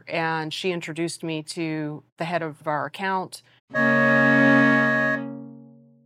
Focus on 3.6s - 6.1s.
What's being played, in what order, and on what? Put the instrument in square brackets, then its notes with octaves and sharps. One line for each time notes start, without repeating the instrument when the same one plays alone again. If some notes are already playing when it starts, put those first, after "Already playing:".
[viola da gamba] C#3 A#3 C#4 [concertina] C#5 D#5